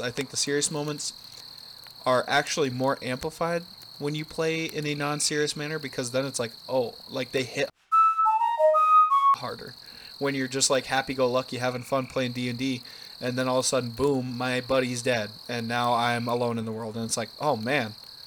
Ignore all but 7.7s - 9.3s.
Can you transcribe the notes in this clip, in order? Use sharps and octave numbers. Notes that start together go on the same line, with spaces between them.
E6
A5
A#5
D#5
D#6
C#6